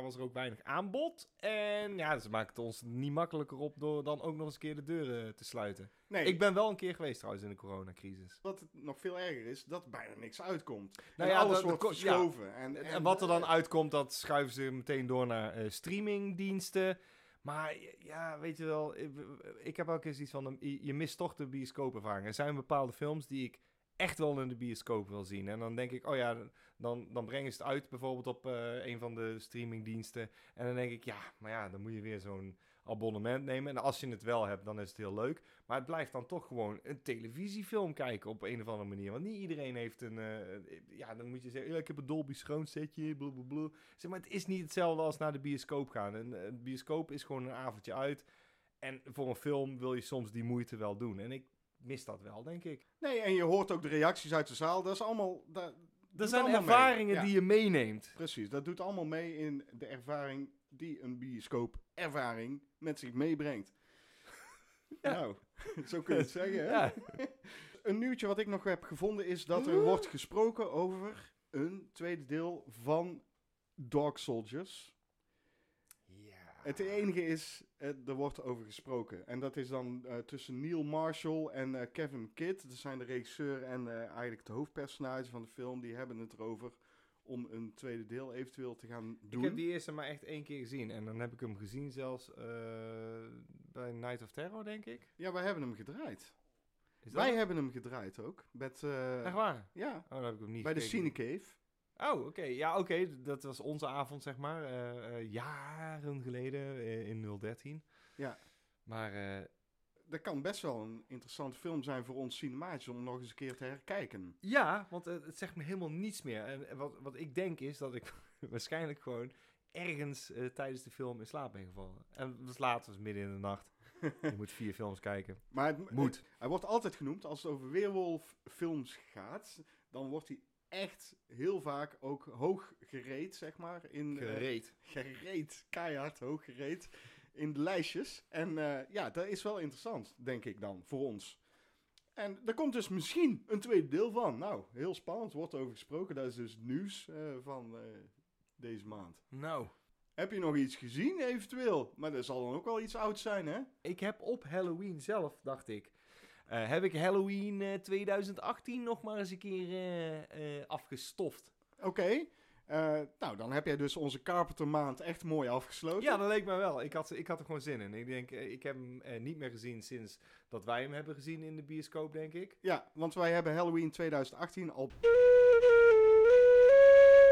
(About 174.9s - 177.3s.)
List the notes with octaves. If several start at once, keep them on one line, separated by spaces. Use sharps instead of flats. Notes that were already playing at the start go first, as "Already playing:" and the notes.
A#4
B4
A#4
B4
A#4
A4
A#4
B4
C#5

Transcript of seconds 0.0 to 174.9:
was er ook weinig aanbod. En ja, ze maakt het ons niet makkelijker op door dan ook nog eens een keer de deuren te sluiten. Nee, Ik ben wel een keer geweest trouwens in de coronacrisis. wat het nog veel erger is, dat bijna niks uitkomt. Nou en ja, alles wordt verschoven. En, En, en, wat er dan uitkomt, dat schuiven ze meteen door naar eh, streamingdiensten. Maar ja, weet je wel, ik, heb ook eens iets van, je je mist toch de bioscoopervaring. Er zijn bepaalde films die ik echt wel in de bioscoop wil zien. En dan denk ik, oh ja, dan, dan brengen ze het uit bijvoorbeeld op eh, een van de streamingdiensten. En dan denk ik, ja, maar ja, dan moet je weer zo'n abonnement nemen. En als je het wel hebt, dan is het heel leuk. Maar het blijft dan toch gewoon een televisiefilm kijken op een of andere manier. Want niet iedereen heeft een... eh, ja, dan moet je zeggen, ja, ik heb een Dolby Surround setje, blablabla. Zeg maar, het is niet hetzelfde als naar de bioscoop gaan. Een, een bioscoop is gewoon een avondje uit. En voor een film wil je soms die moeite wel doen. En ik mis dat wel, denk ik. Nee, en je hoort ook de reacties uit de zaal. Dat is allemaal... Dat, Er zijn allemaal mee. ervaringen Ja. die je meeneemt. Precies, dat doet allemaal mee in de ervaring die een bioscoop-ervaring met zich meebrengt. Ja. Nou, zo kun je het zeggen, hè? Ja. Een nieuwtje wat ik nog heb gevonden is dat er wordt gesproken over een tweede deel van Dog Soldiers. ja. Het enige is, eh, er wordt over gesproken. En dat is dan eh, tussen Neil Marshall en eh, Kevin Kidd. Dat zijn de regisseur en eigenlijk het hoofdpersonage van de film. Die hebben het erover om een tweede deel eventueel te gaan doen. Ik heb die eerste maar echt één keer gezien. En dan heb ik hem gezien zelfs eh, bij Night of Terror, denk ik. Ja, wij hebben hem gedraaid. Wij het? hebben hem gedraaid ook. Met, eh, Echt waar? ja, Oh, dan heb ik hem niet bij de gekeken. Cinecave. Oh, oké. Ja, oké. Dat was onze avond, zeg maar. eh, jaren geleden in 013. Ja. Maar Dat kan best wel een interessante film zijn voor ons cinematjes om nog eens een keer te herkijken. ja, want het zegt me helemaal niets meer. En en wat, wat ik denk is dat ik waarschijnlijk gewoon ergens eh, tijdens de film in slaap ben gevallen. En dat was later, was midden in de nacht. Je moet vier films kijken. Maar het, Moet. hij wordt altijd genoemd, als het over weerwolffilms gaat, dan wordt hij echt heel vaak ook hoog gereed, zeg maar. In, eh, Gereed. gereed, keihard hoog gereed in de lijstjes. En eh, ja, dat is wel interessant, denk ik dan, voor ons. En er komt dus misschien een tweede deel van. Nou, heel spannend, wordt over gesproken. Dat is dus het nieuws eh, van eh, deze maand. Nou, Heb je nog iets gezien, eventueel? Maar dat zal dan ook wel iets oud zijn, hè? ik heb op Halloween zelf, dacht ik, heb ik Halloween eh, 2018 nog maar eens een keer afgestoft. Oké. Eh, nou, dan heb jij dus onze Carpenter maand echt mooi afgesloten. Ja, dat leek me wel. Ik had, ik had er gewoon zin in. Ik denk, eh, ik heb hem eh, niet meer gezien sinds dat wij hem hebben gezien in de bioscoop, denk ik. Ja, want wij hebben Halloween 2018 al